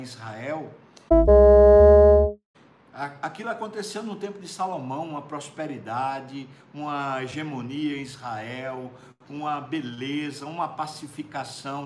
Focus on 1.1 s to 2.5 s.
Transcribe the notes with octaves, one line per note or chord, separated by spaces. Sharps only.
G#1 E4
C2 G#3
D2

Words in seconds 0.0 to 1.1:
em Israel,